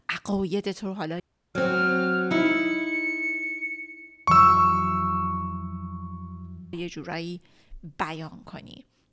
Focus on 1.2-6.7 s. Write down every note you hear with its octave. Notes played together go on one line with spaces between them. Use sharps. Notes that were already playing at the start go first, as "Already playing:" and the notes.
F#3 C4 F6
D#4 E4 C#7
F2 E3 F#3 C#6 E6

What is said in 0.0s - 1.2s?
عقایدت رو حالا